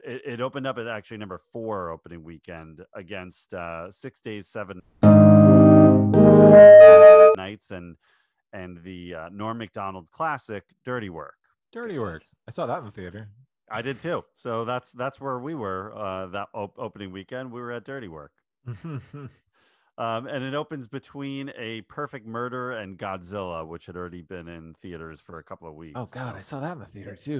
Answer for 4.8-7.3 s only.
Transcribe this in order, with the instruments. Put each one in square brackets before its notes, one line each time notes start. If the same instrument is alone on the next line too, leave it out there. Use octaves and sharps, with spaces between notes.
[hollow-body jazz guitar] G#2 [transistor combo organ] D#3 D4 D#4
[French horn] C3
[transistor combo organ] D#3 A#3 G4 [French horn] G#3
[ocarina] D#5
[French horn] A4 [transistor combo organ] D#6